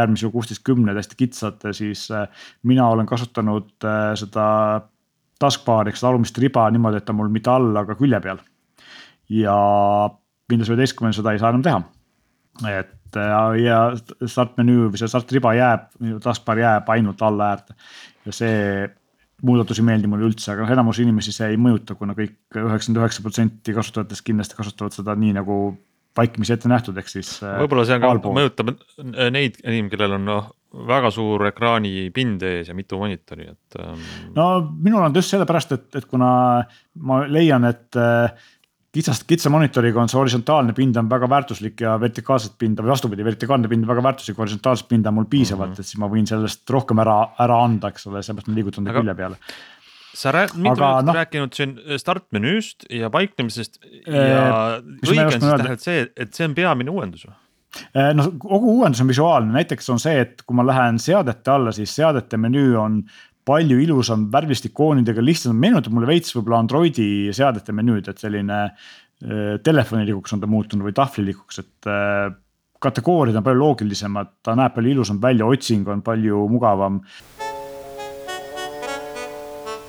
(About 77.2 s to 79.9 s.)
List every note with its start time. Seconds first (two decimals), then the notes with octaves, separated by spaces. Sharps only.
77.40 C#3 A4
77.83 C#3
77.98 G#4
78.27 D3 F#4
78.39 C#3
78.51 D3
78.56 F#4
78.82 B3
78.86 C#4
79.15 B3
79.66 A3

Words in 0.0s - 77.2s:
äärmisel juhul kuusteist kümned hästi kitsad, siis äh, mina olen kasutanud äh, seda taskbar'i ehk seda alumist riba niimoodi, et ta mul mitte all, aga külje peal. ja Windows üheteistkümnel seda ei saa enam teha et äh, ja start menüü või see start riba jääb, taskbar jääb ainult alla äärde ja see muudatus ei meeldi mulle üldse, aga noh, enamus inimesi see ei mõjuta, kuna kõik üheksakümmend üheksa protsenti kasutajatest kindlasti kasutavad seda nii nagu vaikimisi ette nähtud, ehk siis. äh, võib-olla see on ka, allpool. mõjutab neid inimesi, kellel on noh, väga suur ekraanipind ees ja mitu monitori, et ähm, no minul on just sellepärast, et, et kuna ma leian, et äh, kitsast, kitsa monitoriga on see horisontaalne pind on väga väärtuslik ja vertikaalset pinda või vastupidi, vertikaalne pind on väga väärtuslik, horisontaalset pinda on mul piisavalt mm, -hmm. et siis ma võin sellest rohkem ära, ära anda, eks ole, seepärast ma liigutan ta Aga- külje peale. sa rää-, mitu oled noh- rääkinud siin start menüüst ja paiknemisest Eh, ja õige on siis tähendab see, et see on peamine uuendus või? noh, kogu uuendus on visuaalne, näiteks on see, et kui ma lähen seadete alla, siis seadete menüü on palju ilusam värviliste ikoonidega, lihtsalt meenutab mulle veits võib-olla Androidi seadete menüüd, et selline äh, telefonilikuks on ta muutunud või tahvlilikuks, et äh, kategooriad on palju loogilisemad, ta näeb palju ilusam välja, otsing on palju mugavam.